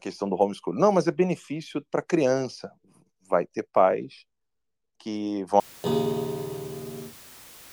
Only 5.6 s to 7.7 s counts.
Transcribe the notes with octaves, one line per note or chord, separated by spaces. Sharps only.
A#1 D#2 C#3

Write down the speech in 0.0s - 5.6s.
questão do homeschooling. Não, mas é benefício para criança. Vai ter pais que vão